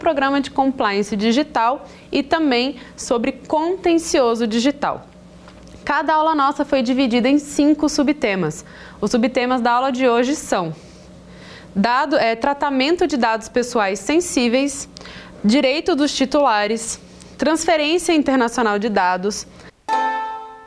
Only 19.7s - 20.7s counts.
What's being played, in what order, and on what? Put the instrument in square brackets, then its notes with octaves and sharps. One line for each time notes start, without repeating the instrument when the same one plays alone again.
[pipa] C4 A4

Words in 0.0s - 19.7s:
programa de compliance digital e também sobre contencioso digital. Cada aula nossa foi dividida em cinco subtemas. Os subtemas da aula de hoje são dado, é, tratamento de dados pessoais sensíveis, direito dos titulares, transferência internacional de dados,